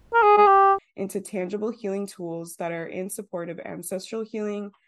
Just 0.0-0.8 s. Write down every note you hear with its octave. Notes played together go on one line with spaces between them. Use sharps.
A#4
G#4
G#4
G4